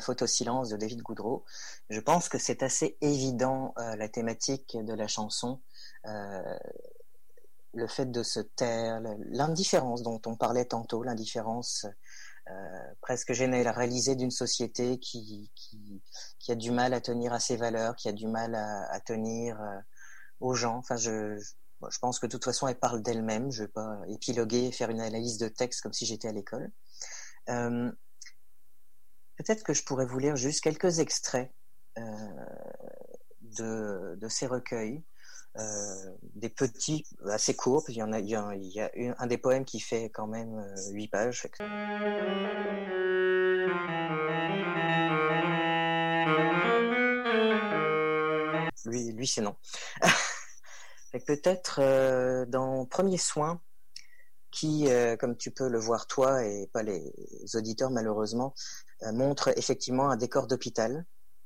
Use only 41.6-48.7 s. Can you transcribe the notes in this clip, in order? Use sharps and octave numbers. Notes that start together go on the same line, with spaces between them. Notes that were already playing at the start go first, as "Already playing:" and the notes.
Already playing: G#3
G#3
F#3
G3
G#3
G#3
G3
F#3
F3
E3
D#3
E3
G3
F3
E3
E3
D#3
E3
F3
E3
D#3
E3
F3
A#3
B3
A#3
A3
G#3
D#3
E3